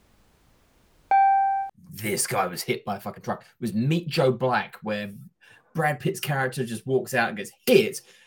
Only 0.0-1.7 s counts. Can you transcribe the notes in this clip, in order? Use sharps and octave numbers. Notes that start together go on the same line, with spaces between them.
G5